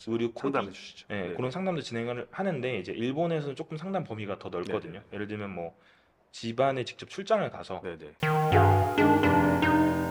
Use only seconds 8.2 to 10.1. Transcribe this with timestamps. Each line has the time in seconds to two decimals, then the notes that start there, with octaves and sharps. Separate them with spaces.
8.23 D#3
8.52 G2 F#4 G#4 F5
8.98 D#3 G#3 D4
9.23 F1 D4
9.62 F1 D#4 G6